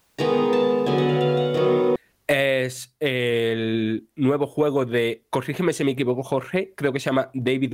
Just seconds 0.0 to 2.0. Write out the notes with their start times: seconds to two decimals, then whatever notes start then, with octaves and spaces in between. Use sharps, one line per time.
0.18 D#3 G#3 B3 A#5
0.53 A5
0.86 D3 F#3 B3 G#5
0.98 F#5
1.09 F5
1.21 F5
1.37 F#5
1.54 D#3 F#3 B3